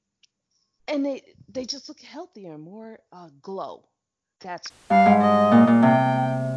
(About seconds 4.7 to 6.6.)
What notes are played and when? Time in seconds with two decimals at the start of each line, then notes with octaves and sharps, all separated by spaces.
4.90 G2 F5
5.06 G#2
5.21 D#5
5.51 A#2
5.67 A#2
5.82 C3 G5